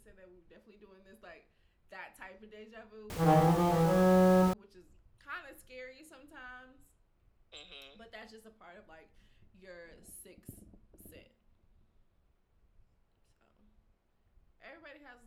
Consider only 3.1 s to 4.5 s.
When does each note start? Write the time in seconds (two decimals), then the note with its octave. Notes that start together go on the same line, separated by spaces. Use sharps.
3.17 E3
3.24 D#3
3.34 E3
3.45 F3
3.55 F3
3.70 E3
3.86 F#3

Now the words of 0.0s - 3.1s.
said that. We were definitely doing this. Like that type of deja vu,